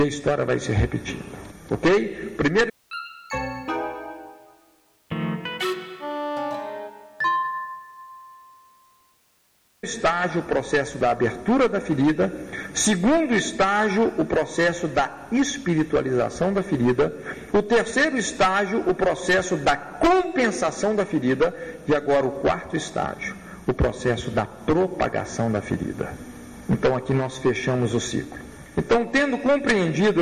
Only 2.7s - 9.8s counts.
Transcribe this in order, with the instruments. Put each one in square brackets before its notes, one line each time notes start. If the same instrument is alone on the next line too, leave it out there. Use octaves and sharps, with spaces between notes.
[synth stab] E6 F6
B1 C4 C#5 A5 C#7
D#4 E4 G#4 B4 G5
[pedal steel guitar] D#3 F3 A3
B4
[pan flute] F#4 [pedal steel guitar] F#5 D6 E6
[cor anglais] D4
[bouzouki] C#4
G#3 A3 D#4
[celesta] C6 A6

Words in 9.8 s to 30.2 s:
estágio, o processo da abertura da ferida. Segundo estágio, o processo da espiritualização da ferida. O terceiro estágio, o processo da compensação da ferida. E agora o quarto estágio, o processo da propagação da ferida. Então aqui nós fechamos o ciclo. Então, tendo compreendido